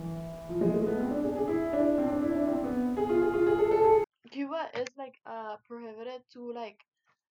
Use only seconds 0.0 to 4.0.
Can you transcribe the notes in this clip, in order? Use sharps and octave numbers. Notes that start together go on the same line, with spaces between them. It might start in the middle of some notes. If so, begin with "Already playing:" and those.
Already playing: E3
F3
G#3
A3
B3
C4
D4
G#4
G#4
E4
D4
C4
D4
E4
D4
C4
B3
G#4
F4
G#4
F4
G#4
A4
A4
G#4